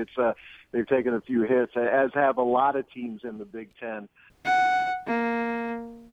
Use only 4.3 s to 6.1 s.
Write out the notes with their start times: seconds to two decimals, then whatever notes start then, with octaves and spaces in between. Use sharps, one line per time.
4.45 F#5
5.06 A#3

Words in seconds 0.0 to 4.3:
It's uh, they've taken a few hits, as have a lot of teams in the Big Ten.